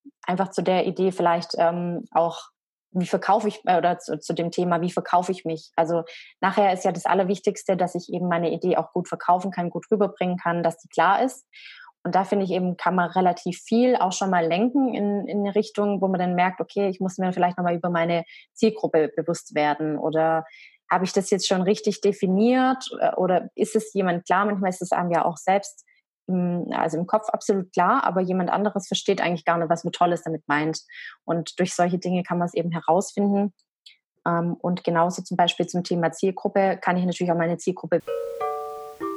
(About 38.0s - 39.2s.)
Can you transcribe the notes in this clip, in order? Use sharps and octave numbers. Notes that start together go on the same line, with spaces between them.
A#4 C5 C#5
A4 D5 F#5 D6
E4 G4 D6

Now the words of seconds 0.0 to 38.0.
Einfach zu der Idee vielleicht ähm, auch wie verkaufe ich äh, oder zu, zu, dem Thema, wie verkaufe ich mich? Also nachher ist ja das Allerwichtigste, dass ich eben meine Idee auch gut verkaufen kann, gut rüberbringen kann, dass die klar ist. Und da finde ich eben, kann man relativ viel auch schon mal lenken in, in eine Richtung, wo man dann merkt, okay, ich muss mir vielleicht nochmal über meine Zielgruppe bewusst werden oder habe ich das jetzt schon richtig definiert äh, oder ist es jemand klar? Manchmal ist es einem ja auch selbst also im Kopf absolut klar, aber jemand anderes versteht eigentlich gar nicht, was man Tolles damit meint. Und durch solche Dinge kann man es eben herausfinden. Ähm, und genauso zum Beispiel zum Thema Zielgruppe kann ich natürlich auch meine Zielgruppe